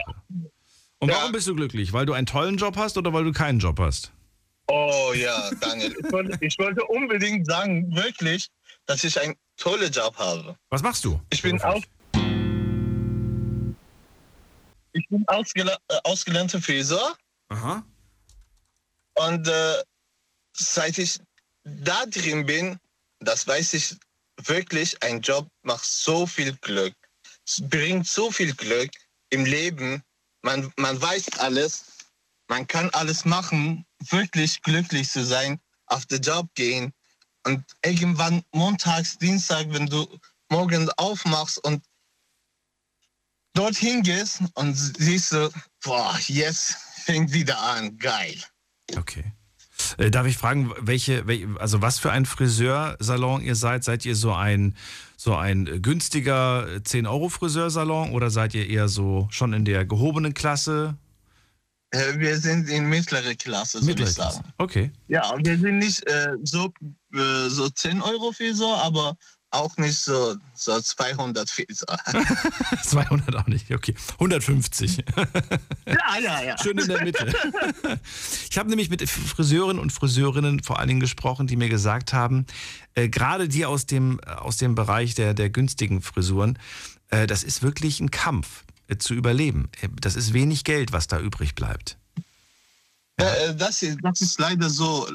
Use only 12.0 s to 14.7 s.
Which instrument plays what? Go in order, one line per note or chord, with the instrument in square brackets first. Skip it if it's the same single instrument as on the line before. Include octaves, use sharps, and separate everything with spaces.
[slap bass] B1 G#2 B2 F3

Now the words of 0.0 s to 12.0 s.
Ja. Und warum ja. bist du glücklich? Weil du einen tollen Job hast oder weil du keinen Job hast? Oh ja, Daniel. ich, wollte, ich wollte unbedingt sagen, wirklich, dass ich einen tollen Job habe. Was machst du? Ich bin, aus,